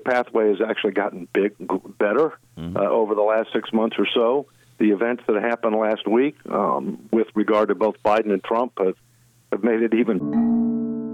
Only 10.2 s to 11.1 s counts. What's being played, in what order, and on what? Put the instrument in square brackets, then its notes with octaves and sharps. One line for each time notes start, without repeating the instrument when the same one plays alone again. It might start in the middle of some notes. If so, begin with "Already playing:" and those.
Already playing: [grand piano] D3 A3
[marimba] A#3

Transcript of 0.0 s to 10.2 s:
pathway has actually gotten big, better mm-hmm. uh, over the last six months or so. The events that happened last week, um, with regard to both Biden and Trump, have, have made it even